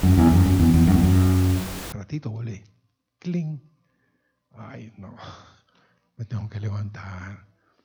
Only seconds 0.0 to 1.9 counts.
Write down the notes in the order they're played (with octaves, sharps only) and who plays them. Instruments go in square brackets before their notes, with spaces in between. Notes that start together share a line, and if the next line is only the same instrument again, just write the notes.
[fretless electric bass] F#2
E2
F#2
F#2
E2
E2
F#2
E2
F#2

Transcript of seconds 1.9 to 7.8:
ratito volé. Clean. Ay, no. Me tengo que levantar